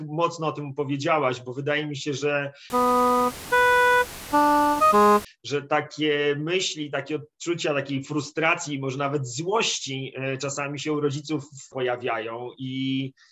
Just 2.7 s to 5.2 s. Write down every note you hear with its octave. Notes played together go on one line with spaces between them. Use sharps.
B3
B4
D4
D#5
G#3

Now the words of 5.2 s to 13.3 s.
że takie myśli, takie odczucia takiej frustracji, może nawet złości e, czasami się u rodziców pojawiają i,